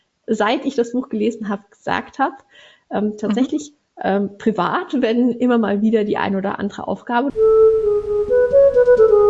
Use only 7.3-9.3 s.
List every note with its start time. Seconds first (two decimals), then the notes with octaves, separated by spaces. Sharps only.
7.36 A4
7.82 G#4
8.06 G#4
8.29 B4
8.52 C#5
8.75 B4
8.86 B4
8.98 A4
9.10 G#4